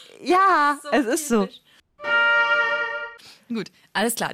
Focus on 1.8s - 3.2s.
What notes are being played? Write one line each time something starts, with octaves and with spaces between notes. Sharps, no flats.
A#4 D5